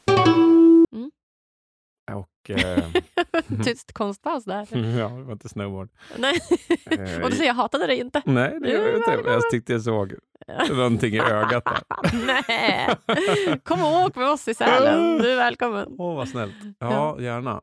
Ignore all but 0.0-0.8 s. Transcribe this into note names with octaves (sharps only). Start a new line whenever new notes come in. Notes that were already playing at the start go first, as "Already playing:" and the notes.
G4
F#4
E4